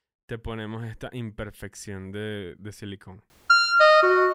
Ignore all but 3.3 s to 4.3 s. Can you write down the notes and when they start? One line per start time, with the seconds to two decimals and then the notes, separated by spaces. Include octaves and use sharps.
3.50 F6
3.80 D#5
4.03 F#4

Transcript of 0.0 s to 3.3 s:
te ponemos esta imperfección de, de silicón.